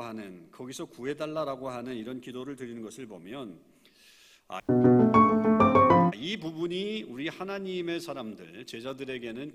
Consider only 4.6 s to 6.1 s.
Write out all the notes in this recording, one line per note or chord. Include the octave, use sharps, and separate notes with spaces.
B2
B2
A3
A3 C#6
A3
A3
C4 D6
C4 C#6
F3 B5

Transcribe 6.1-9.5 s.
이 부분이 우리 하나님의 사람들 제자들에게는